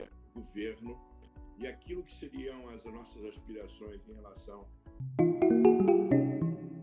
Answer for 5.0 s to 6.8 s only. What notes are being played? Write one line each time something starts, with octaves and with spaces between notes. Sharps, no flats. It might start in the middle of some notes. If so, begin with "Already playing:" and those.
Already playing: C3
E3 D#4 F4
E4 F#4
A#3
F#4 G#4
G3
F4 G4
C3 C#4 D#4
E3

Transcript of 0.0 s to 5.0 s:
governo e aquilo que seriam as nossas aspirações em relação